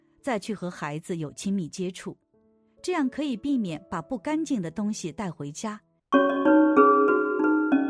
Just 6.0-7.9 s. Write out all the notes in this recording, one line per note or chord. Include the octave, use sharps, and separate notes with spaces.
C#4 F#4 C#5 C#6
D#5
D#4 B4 C#5
C#4 G#4 B4
F#4 B4
D#4 B4
C#4 D#5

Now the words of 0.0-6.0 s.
再去和孩子有亲密接触，这样可以避免把不干净的东西带回家，